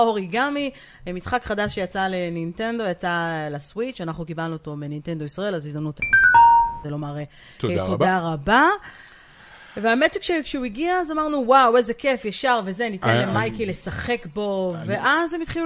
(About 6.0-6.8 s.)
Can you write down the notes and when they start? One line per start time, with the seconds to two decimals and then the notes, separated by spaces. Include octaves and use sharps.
6.02 D7
6.13 G6
6.24 F#6
6.34 A#5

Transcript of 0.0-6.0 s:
האוריגמי, אה, משחק חדש שיצא לנינטנדו, יצא לסוויץ', אנחנו קיבלנו אותו מנינטנדו ישראל, אז הזדמנות